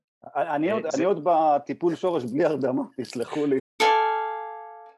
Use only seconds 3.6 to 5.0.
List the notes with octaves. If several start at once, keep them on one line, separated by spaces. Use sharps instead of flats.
A4 D5 F5 G#5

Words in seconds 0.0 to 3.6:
אני עוד, אני עוד בטיפול שורש בלי הרדמה, תסלחו לי.